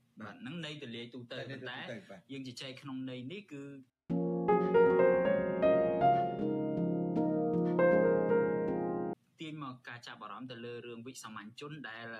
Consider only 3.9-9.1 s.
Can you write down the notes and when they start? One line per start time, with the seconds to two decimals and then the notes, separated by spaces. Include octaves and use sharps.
4.10 F3 A#3 C#4
4.48 F#3 G#4
4.74 A#4
4.86 C4 F#4
4.99 C5
5.25 G#3 C#5
5.62 C#4 F4 A#4 D#5
6.01 C#3 F5
6.39 G#3 D#4 A#4
6.77 F3
7.16 A#3 D#4 A#4
7.54 F3
7.79 C5
7.91 G#3 C#4 G#4
8.04 A#4
8.29 G#3 A#4
8.68 C4 F4 G#4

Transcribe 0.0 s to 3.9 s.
បាទហ្នឹងនៃទលាយទូទៅប៉ុន្តែយើងជជែកក្នុងន័យនេះគឺ